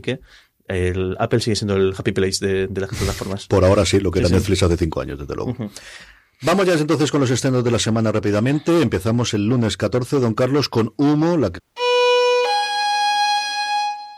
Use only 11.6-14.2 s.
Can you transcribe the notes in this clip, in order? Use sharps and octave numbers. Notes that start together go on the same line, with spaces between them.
B4
G#5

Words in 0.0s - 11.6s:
que el Apple sigue siendo el happy place de, las plataformas. Por ahora sí, lo que era Netflix hace cinco años, desde luego. Vamos ya entonces con los estrenos de la semana rápidamente. Empezamos el lunes 14, don Carlos, con Humo, la que